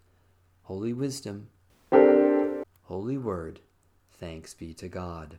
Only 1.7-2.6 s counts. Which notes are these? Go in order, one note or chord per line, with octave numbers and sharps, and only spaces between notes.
C4 D4 G4 A4 A#4 C5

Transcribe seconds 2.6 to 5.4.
Holy Word, thanks be to God.